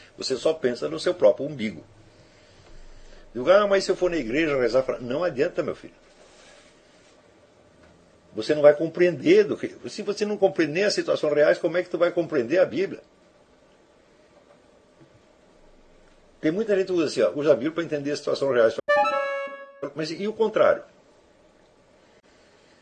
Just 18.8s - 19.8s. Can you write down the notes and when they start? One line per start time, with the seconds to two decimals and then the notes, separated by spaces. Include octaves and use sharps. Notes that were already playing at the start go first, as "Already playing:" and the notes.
18.89 D5
18.97 G#5
19.04 E6
19.12 C#5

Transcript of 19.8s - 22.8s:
Mas e o contrário?